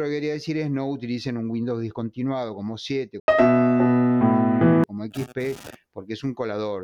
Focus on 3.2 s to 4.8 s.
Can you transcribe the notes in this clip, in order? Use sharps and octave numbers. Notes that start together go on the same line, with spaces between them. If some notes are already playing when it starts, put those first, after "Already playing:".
D#5
B2 E5
B2
A2
E3